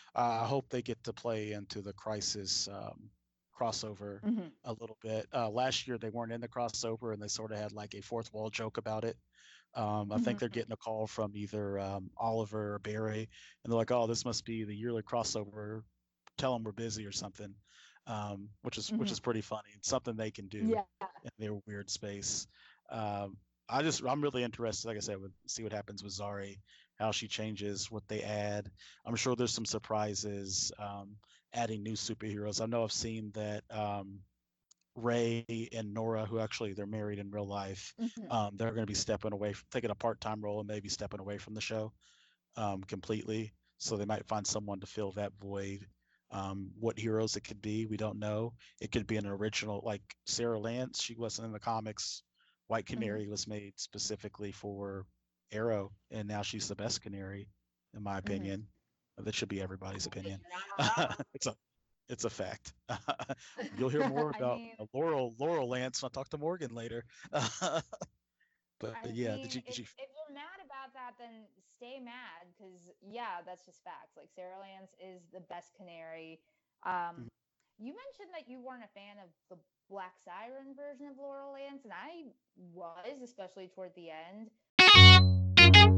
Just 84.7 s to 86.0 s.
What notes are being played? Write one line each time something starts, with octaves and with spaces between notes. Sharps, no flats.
F#4
G#4
F#2 F#4
F#2 F4
G#4